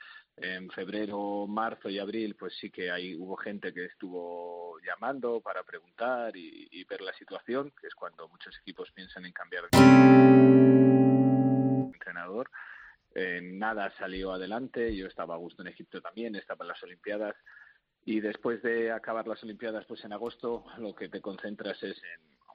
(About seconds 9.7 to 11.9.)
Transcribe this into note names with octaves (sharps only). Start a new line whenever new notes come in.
C3 G3 A3 C#4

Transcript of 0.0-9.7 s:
en febrero, marzo y abril, pues sí que hay, hubo gente que estuvo llamando para preguntar y, y ver la situación, que es cuando muchos equipos piensan en cambiar de